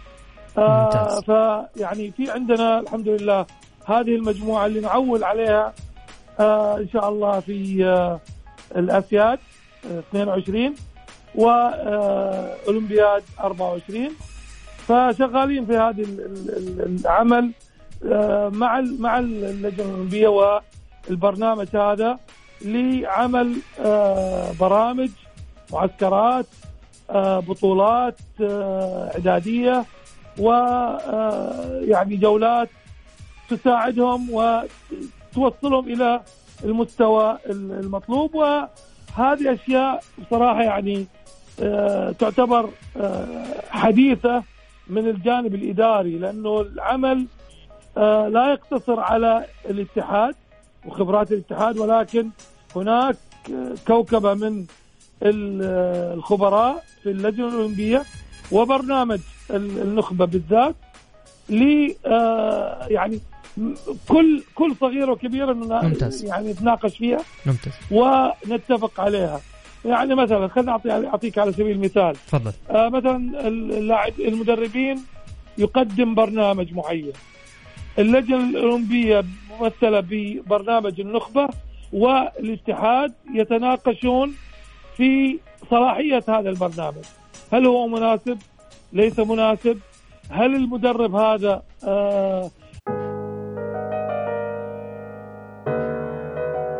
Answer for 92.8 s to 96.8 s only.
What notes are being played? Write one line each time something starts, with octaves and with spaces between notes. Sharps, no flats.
G#1 G#2 D#3 G#4 B4
A#4 D5
D#5 F#5
D#5 F#5
D5 F5
A#4 D5
D#2 D3 B4 D#5
B4 D#5
D#5 F#5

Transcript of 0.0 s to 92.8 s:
فيعني في عندنا الحمد لله هذه المجموعه اللي نعول عليها آه إن شاء الله في آه الأسياد آه 22 واولمبياد 24 فشغالين في هذه ال- ال- ال- العمل آه، مع مع اللجنة الأولمبية والبرنامج هذا لعمل آه، برامج معسكرات آه، بطولات إعدادية. ويعني جولات تساعدهم وتوصلهم إلى المستوى المطلوب. وهذه أشياء بصراحة يعني آه، تعتبر آه، حديثة من الجانب الإداري لأنه العمل آه، لا يقتصر على الاتحاد وخبرات الاتحاد ولكن هناك آه، كوكبة من ال- آه، الخبراء في اللجنة الأولمبية وبرنامج النخبة بالذات ل آه، يعني كل كل صغيرة وكبيرة ممتاز. يعني نتناقش فيها ممتاز. ونتفق عليها. يعني مثلا خلينا اعطي أعطيك على سبيل المثال. تفضل. آه مثلا اللاعب المدربين يقدم برنامج معين. اللجنة الأولمبية ممثلة ببرنامج النخبة والاتحاد يتناقشون في صلاحية هذا البرنامج. هل هو مناسب؟ ليس مناسب. هل المدرب هذا آه